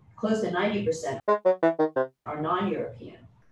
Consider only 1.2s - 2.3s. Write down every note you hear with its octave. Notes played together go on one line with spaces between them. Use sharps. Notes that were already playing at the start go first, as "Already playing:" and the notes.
G#3
F#3
E3
D#3
C3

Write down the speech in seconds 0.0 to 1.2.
close to 90%